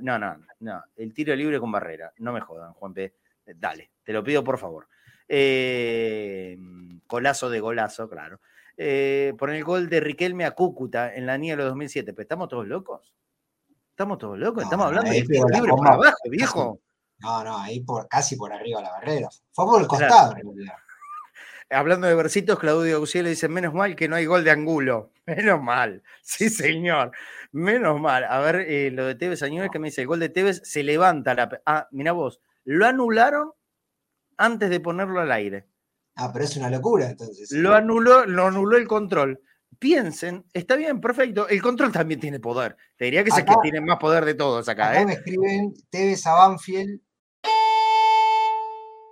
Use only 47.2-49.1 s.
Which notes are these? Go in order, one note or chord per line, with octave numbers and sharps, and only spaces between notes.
A4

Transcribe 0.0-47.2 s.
No, no, no. El tiro libre con barrera. No me jodan, Juan P. Dale, te lo pido por favor. Eh, golazo de golazo, claro. Eh, por el gol de Riquelme a Cúcuta en la Niebla 2007. ¿Pero estamos todos locos? ¿Estamos todos locos? Estamos hablando de tiro libre por abajo, viejo. No, no, ahí por, casi por arriba de la barrera. Fue por el Claro. costado, en realidad. Hablando de versitos, Claudio Auxiel dice, menos mal que no hay gol de Angulo. Menos mal. Sí, señor. Menos mal. A ver, eh, lo de Tevez Añuel que me dice, el gol de Tevez se levanta la... Ah, mira vos, lo anularon antes de ponerlo al aire. Ah, pero es una locura, entonces. Lo anuló, lo anuló el control. Piensen, está bien, perfecto. El control también tiene poder. Te diría que es el que tiene más poder de todos acá, Acá ¿eh? me escriben Tevez a Banfield